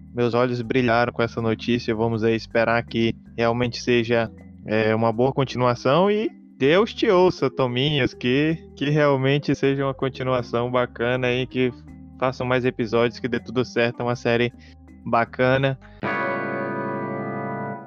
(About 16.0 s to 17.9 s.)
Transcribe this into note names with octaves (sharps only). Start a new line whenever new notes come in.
C#2 A2 G3 B3 C#5